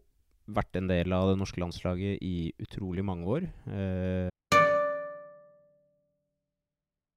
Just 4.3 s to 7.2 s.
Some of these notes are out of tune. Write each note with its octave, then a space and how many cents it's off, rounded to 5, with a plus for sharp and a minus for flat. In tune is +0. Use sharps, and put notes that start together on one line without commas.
D5 +0 F#5 +0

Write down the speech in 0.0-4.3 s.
vært en del av det norske landslaget i utrolig mange år.